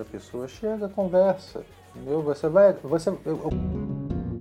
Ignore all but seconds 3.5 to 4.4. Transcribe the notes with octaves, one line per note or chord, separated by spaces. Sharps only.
G1 D#2 B2 F#3
C#3 G#3
C#3
A1 E2 A#2 F3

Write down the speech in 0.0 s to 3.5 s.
pessoa, chega, conversa, entendeu? Você vai, você, eu, eu